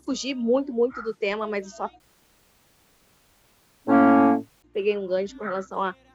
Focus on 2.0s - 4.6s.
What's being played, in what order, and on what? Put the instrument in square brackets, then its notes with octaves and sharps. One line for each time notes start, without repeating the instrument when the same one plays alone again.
[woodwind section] A2 A#3 C#4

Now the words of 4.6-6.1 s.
peguei um gancho com relação a,